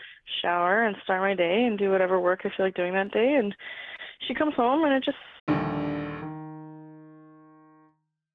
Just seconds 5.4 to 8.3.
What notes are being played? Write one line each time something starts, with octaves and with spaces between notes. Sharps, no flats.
A#1 D#2 D3 G3
D#3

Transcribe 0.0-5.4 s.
shower and start my day and do whatever work I feel like doing that day. And she comes home and it just